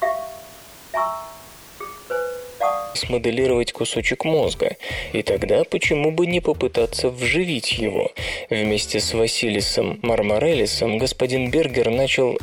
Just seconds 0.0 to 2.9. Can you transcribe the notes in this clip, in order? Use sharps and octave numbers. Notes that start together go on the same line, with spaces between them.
G4 E5 F5 C#6
E5 G#5 A#5 C#6 E6
G#4
B4 C5 G#5
D5 F5 F#5 A5 C#6 D#6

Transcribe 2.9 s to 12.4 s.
смоделировать кусочек мозга, и тогда почему бы не попытаться вживить его? Вместе с Василисом Мармарелисом господин Бергер начал